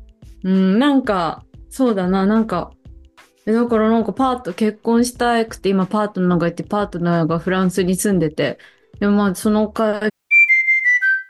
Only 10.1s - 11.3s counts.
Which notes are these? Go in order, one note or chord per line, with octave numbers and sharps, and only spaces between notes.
D7
C7
C7
B6
G6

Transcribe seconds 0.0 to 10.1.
うん、なんか、そうだな、なんか、だからなんかパート結婚したくて今パートナーがいてパートナーがフランスに住んでてでもまあその